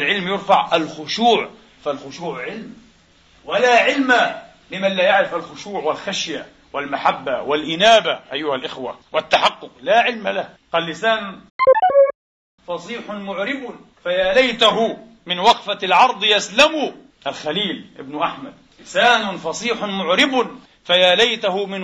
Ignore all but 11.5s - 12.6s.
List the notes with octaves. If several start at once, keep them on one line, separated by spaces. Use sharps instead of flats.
C6
C5
A5
F#5
C#5